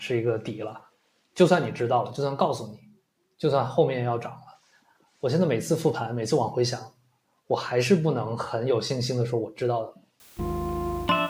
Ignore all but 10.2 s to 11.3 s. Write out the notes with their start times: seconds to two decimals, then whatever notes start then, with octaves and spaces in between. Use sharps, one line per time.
10.39 G#1 D#2 G#2 F4
11.09 F3 D4 E5 C6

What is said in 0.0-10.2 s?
是一个底了，就算你知道了，就算告诉你，就算后面要涨了，我现在每次复盘，每次往回想，我还是不能很有信心的说我知道